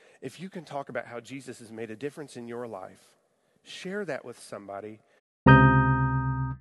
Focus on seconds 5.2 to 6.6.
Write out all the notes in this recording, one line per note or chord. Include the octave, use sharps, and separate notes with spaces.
C#2 C3 A#5 D#6 G6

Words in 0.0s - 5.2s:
If you can talk about how Jesus has made a difference in your life, share that with somebody,